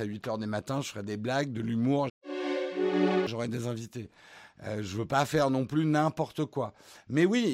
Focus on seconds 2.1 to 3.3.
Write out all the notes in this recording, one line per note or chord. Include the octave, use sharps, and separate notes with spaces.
D4 F#4 C5 C#5
F#3 D4 F#4 G#4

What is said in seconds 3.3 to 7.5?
j'aurai des invités. Euh, je veux pas faire non plus n'importe quoi. Mais oui,